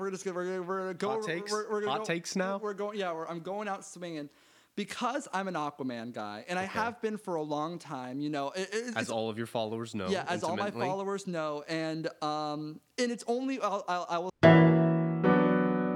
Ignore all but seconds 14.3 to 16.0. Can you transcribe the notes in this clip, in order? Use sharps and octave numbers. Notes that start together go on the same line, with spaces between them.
E3 A#3 C#4 F#4 B4 E5
F#3 B3 D4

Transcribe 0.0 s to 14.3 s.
We're just gonna we're gonna, we're gonna go. Hot takes? We're, we're gonna Hot go- takes now? We're going. Yeah. We're, I'm going out swinging because I'm an Aquaman guy, and I have been for a long time. You know, it, it- As all of your followers know. yeah, as all my followers know, and um, and it's only I'll, I'll, I will